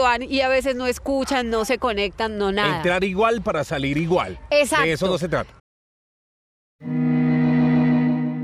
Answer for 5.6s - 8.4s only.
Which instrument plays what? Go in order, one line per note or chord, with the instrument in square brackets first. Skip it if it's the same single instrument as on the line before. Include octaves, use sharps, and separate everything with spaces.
[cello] D#3 B3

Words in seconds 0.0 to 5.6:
van y a veces no escuchan, no se conectan, no nada. Entrar igual para salir igual. Exacto. De eso no se trata.